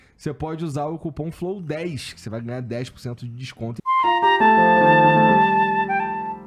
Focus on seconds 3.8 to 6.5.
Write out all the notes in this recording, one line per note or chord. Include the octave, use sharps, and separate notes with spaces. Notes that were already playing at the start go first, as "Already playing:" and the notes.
C6
F4 A#5
G4 A#5
A3 A5
F3
F3
D#3
D#3
A3
G3
G5
A5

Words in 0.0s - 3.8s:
você pode usar o cupom FLOW10, que você vai ganhar 10% de desconto.